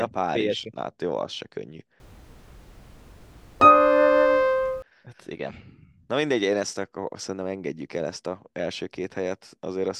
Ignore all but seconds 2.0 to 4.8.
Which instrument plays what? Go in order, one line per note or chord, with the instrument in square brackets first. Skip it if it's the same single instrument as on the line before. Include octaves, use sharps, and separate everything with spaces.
[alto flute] D4 [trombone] C5 [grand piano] D#6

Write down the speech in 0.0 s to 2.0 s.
Ja, Párizs. PSG. Hát jó, az se könnyű.